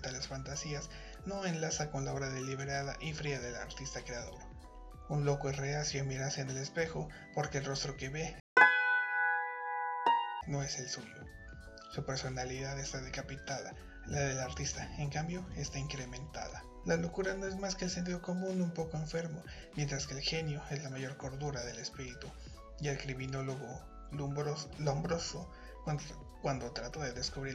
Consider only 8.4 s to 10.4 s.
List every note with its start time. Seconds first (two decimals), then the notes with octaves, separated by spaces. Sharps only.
8.57 B4 G#5
10.06 A#5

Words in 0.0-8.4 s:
tales fantasías no enlaza con la obra deliberada y fría del artista creador. Un loco es reacio a mirarse en el espejo porque el rostro que ve